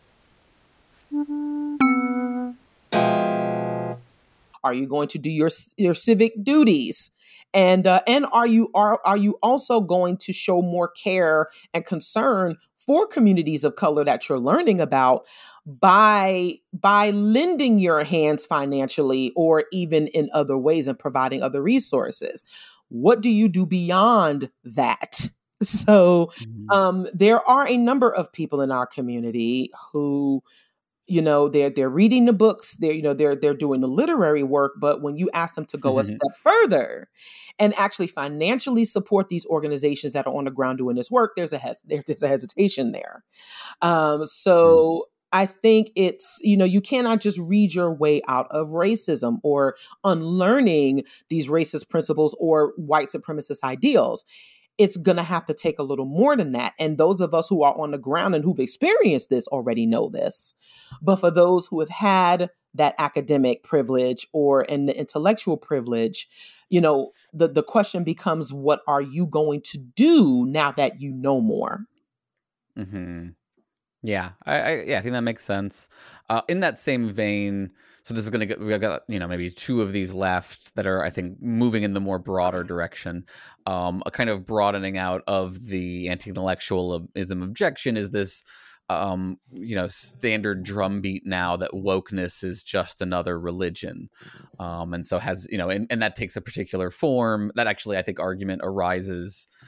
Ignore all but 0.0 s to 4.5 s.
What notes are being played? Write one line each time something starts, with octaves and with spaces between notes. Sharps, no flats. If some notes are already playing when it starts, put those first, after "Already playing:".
D4
D4
B3 C4 E6 C#7
B2 F3 G#3 E5 G5